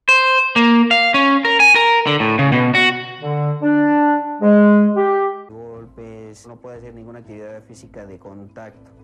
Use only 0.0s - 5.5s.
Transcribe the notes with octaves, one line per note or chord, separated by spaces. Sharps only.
C5
A#3
F5
C#4
A#4
G#5
A#4
D3
A2
C#3
B2
F#4
D3
D4
G#3
G4